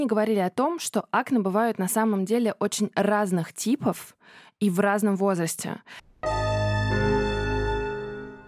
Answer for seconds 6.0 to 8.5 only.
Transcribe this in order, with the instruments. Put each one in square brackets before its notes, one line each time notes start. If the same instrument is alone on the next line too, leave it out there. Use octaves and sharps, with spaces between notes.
[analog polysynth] G#1 A5 [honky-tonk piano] D#5
[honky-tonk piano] C3 G#3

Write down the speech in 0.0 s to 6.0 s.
не говорили о том, что акне бывают на самом деле очень разных типов, и в разном возрасте.